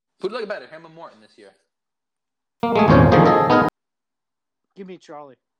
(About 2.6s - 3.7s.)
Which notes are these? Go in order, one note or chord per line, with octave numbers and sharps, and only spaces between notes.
A#3
G#3 A3 G#4
G#1 E2 A#2 C#4 C5 C#5
D3 D#3 F3 A#3 G#4 C5
G#4 A4 D#5
B3 D#4 G#4 A#4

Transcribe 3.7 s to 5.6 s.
Give me Charlie.